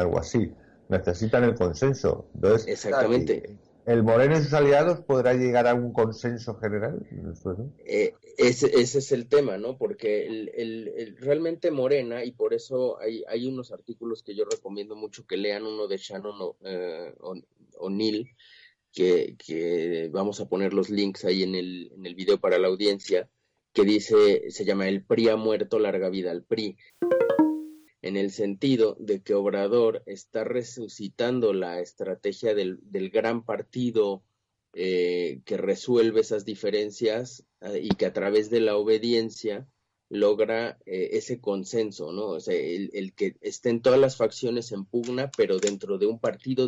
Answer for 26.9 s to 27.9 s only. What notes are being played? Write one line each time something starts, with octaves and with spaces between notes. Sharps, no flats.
F4
C5
A#4
C#5
D#4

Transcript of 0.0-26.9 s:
algo así. Necesitan el consenso. Entonces exactamente ¿El Moreno y sus aliados podrá llegar a un consenso general? Eh, ese, ese, es el tema, ¿no? Porque el, realmente Morena, y por eso hay, hay, unos artículos que yo recomiendo mucho que lean, uno de Shannon eh, O'Neill, que, que, vamos a poner los links ahí en el, video para la audiencia, que dice, se llama El PRI ha muerto, larga vida al PRI,